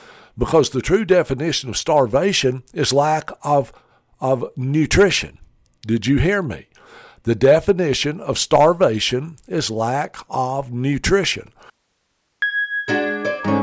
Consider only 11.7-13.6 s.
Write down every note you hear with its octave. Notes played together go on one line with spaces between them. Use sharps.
G#6
G#3 D4 F#4
C4 D5
G#2 D3 G#3 C#4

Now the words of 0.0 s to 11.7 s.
because the true definition of starvation is lack of, of nutrition. Did you hear me? The definition of starvation is lack of nutrition.